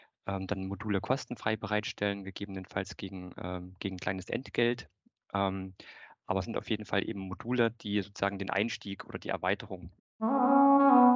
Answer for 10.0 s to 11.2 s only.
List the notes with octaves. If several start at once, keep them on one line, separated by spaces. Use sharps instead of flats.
A3
C#4
B3
C#4
C#4
B3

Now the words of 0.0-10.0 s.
ähm, dann Module kostenfrei bereitstellen, gegebenenfalls gegen, ähm, gegen kleines Entgelt. Ähm, aber es sind auf jeden Fall eben Module, die sozusagen den Einstieg oder die Erweiterung